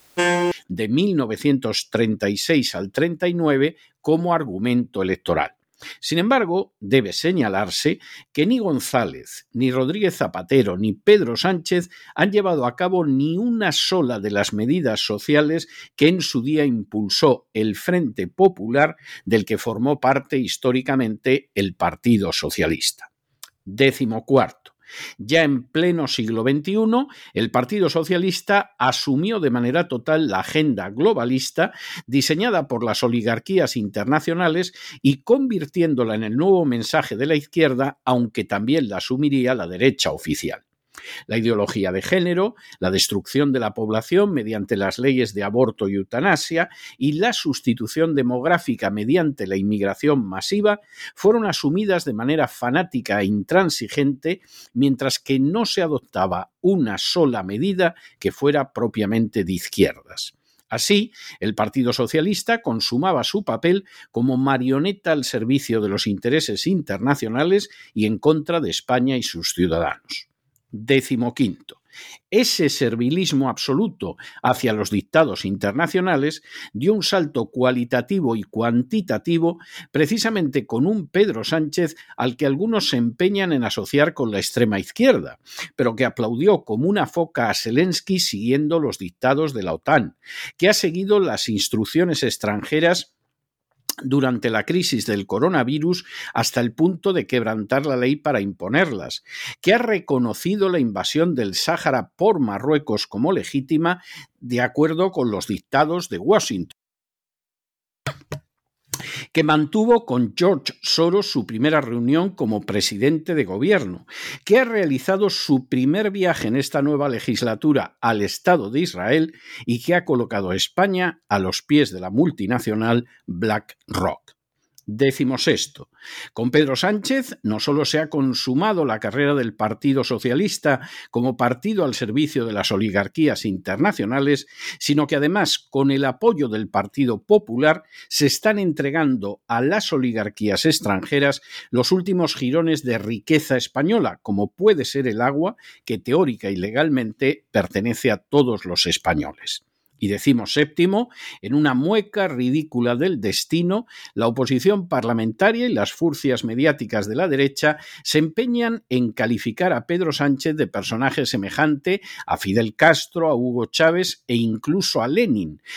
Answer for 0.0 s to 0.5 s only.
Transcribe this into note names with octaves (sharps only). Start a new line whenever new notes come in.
F3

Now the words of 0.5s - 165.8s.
de 1936 al 39 como argumento electoral. Sin embargo, debe señalarse que ni González, ni Rodríguez Zapatero, ni Pedro Sánchez han llevado a cabo ni una sola de las medidas sociales que en su día impulsó el Frente Popular del que formó parte históricamente el Partido Socialista. Décimo cuarto. Ya en pleno siglo XXI, el Partido Socialista asumió de manera total la agenda globalista diseñada por las oligarquías internacionales y convirtiéndola en el nuevo mensaje de la izquierda, aunque también la asumiría la derecha oficial la ideología de género, la destrucción de la población mediante las leyes de aborto y eutanasia y la sustitución demográfica mediante la inmigración masiva fueron asumidas de manera fanática e intransigente, mientras que no se adoptaba una sola medida que fuera propiamente de izquierdas. Así, el Partido Socialista consumaba su papel como marioneta al servicio de los intereses internacionales y en contra de España y sus ciudadanos. Décimo quinto. Ese servilismo absoluto hacia los dictados internacionales dio un salto cualitativo y cuantitativo precisamente con un Pedro Sánchez al que algunos se empeñan en asociar con la extrema izquierda, pero que aplaudió como una foca a Zelensky siguiendo los dictados de la OTAN, que ha seguido las instrucciones extranjeras durante la crisis del coronavirus hasta el punto de quebrantar la ley para imponerlas, que ha reconocido la invasión del Sáhara por Marruecos como legítima de acuerdo con los dictados de Washington que mantuvo con George Soros su primera reunión como presidente de gobierno, que ha realizado su primer viaje en esta nueva legislatura al Estado de Israel y que ha colocado a España a los pies de la multinacional BlackRock. Décimo sexto. Con Pedro Sánchez no solo se ha consumado la carrera del Partido Socialista como partido al servicio de las oligarquías internacionales, sino que además, con el apoyo del Partido Popular, se están entregando a las oligarquías extranjeras los últimos jirones de riqueza española, como puede ser el agua, que teórica y legalmente pertenece a todos los españoles. Y decimos séptimo, en una mueca ridícula del destino, la oposición parlamentaria y las furcias mediáticas de la derecha se empeñan en calificar a Pedro Sánchez de personaje semejante a Fidel Castro, a Hugo Chávez e incluso a Lenin,